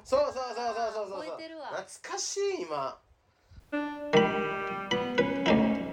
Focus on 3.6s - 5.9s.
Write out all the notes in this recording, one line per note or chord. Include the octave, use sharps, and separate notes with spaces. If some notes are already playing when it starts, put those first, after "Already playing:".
D4
D#3 G3 B5
B3 B5
C#4 B4
D2 D#4 E4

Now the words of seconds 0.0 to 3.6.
そうそうそうそうそうそう。そう覚えてるわ。懐かしい今